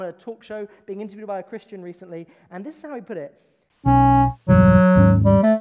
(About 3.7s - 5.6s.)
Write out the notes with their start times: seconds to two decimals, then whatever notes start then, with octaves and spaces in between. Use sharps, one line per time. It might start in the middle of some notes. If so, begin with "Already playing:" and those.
3.86 B1 C#4
4.48 B1 E2 G2 F#3
4.95 D#2 G#2 C#4
5.25 G3
5.43 A3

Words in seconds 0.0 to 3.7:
a talk show being interviewed by a Christian recently, and this is how he put it.